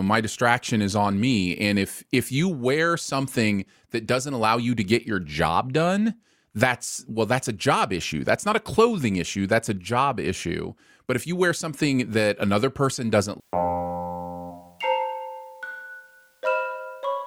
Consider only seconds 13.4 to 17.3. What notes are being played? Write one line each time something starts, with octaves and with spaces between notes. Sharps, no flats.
F2
C5 A5 A#5 C7 C#7 F7
F#6
C5 D#5 B5 F6 E7
C#5 B5 C#6